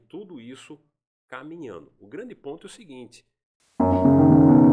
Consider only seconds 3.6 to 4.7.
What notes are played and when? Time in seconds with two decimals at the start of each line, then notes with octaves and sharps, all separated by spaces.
3.80 F#2
3.92 F#2
4.05 C#3
4.18 D#3
4.31 C#3
4.48 B2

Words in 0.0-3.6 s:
tudo isso caminhando. O grande ponto é o seguinte: